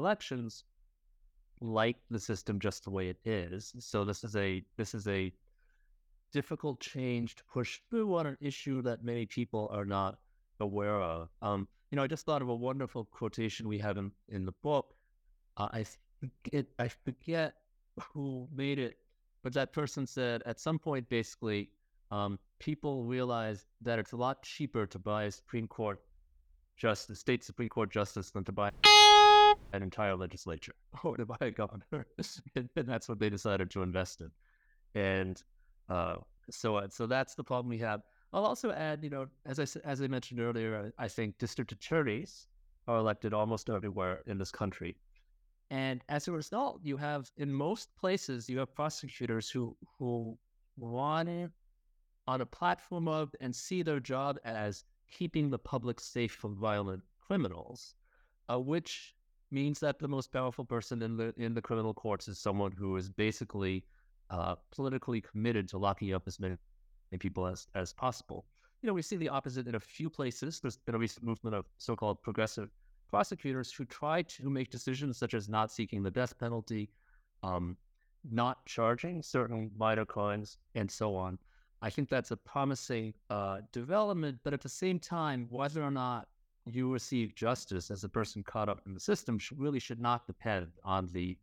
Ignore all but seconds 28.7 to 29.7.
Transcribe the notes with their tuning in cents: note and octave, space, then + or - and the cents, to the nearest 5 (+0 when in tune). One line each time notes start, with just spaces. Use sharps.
G#4 +10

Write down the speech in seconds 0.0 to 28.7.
elections like the system just the way it is. So this is a this is a difficult change to push through on an issue that many people are not aware of. Um, you know, I just thought of a wonderful quotation we have in, in the book. Uh, I forget I forget who made it, but that person said at some point basically um, people realize that it's a lot cheaper to buy a Supreme Court justice, state Supreme Court justice, than to buy